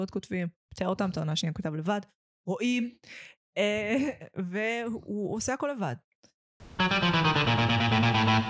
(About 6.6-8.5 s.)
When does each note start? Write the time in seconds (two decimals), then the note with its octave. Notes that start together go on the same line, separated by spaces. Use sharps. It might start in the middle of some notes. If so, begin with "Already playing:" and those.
6.80 F#3
6.91 G3
7.03 F3
7.14 E3
7.25 D#3
7.36 D3
7.47 A#2
7.58 A#2
7.69 A#2
7.80 A#2
7.92 A2
8.03 A#2
8.15 A2
8.28 A2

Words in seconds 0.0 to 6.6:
עוד כותבים, פיטר אותם, את העונה השנייה הוא כתב לבד, רואים, אה, והוא עושה הכל לבד.